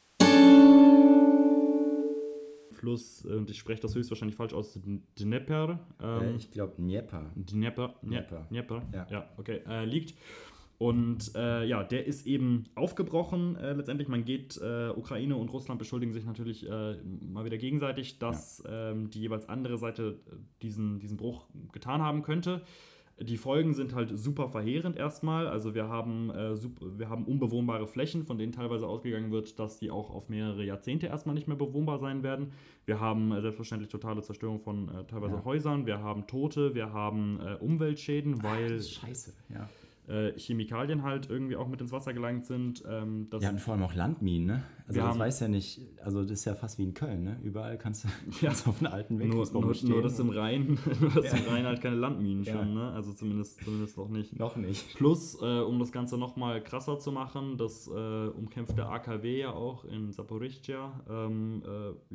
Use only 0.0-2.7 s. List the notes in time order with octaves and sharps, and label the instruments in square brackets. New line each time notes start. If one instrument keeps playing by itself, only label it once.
[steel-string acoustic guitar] C#4 D4 A4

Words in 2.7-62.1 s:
Fluss, äh, und ich spreche das höchstwahrscheinlich falsch aus, Dnieper. Ähm, ich glaube Dnieper. Dnieper. Dnieper. Dnieper. Ja. ja, okay. liegt. Und äh, ja, der ist eben aufgebrochen. Äh, letztendlich, man geht, äh, Ukraine und Russland beschuldigen sich natürlich äh, mal wieder gegenseitig, dass ja. ähm, die jeweils andere Seite äh, diesen, diesen Bruch getan haben könnte. Die Folgen sind halt super verheerend erstmal. Also wir haben, äh, wir haben unbewohnbare Flächen, von denen teilweise ausgegangen wird, dass die auch auf mehrere Jahrzehnte erstmal nicht mehr bewohnbar sein werden. Wir haben selbstverständlich totale Zerstörung von teilweise ja. Häusern, wir haben Tote, wir haben Umweltschäden, weil... Ach, scheiße, ja äh, Chemikalien halt irgendwie auch mit ins Wasser gelangt sind. Ähm, ja, und vor allem auch Landminen, ne? Also das weiß ja nicht, also das ist ja fast wie in Köln, ne? Überall kannst du ja. auf einen alten Weg nur, nur, nur das im Rhein, nur dass ja. im Rhein halt keine Landminen ja. schon, ne? Also zumindest, zumindest noch nicht. Noch nicht. Plus, äh, um das Ganze nochmal krasser zu machen, das äh, umkämpfte AKW ja auch in Saporischja, ähm, äh,